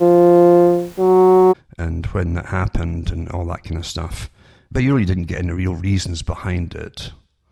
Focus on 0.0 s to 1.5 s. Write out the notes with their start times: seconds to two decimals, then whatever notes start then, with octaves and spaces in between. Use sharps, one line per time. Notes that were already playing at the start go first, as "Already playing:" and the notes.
Already playing: F3
0.99 F#3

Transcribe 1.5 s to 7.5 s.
and when that happened and all that kind of stuff. But you really didn't get any real reasons behind it.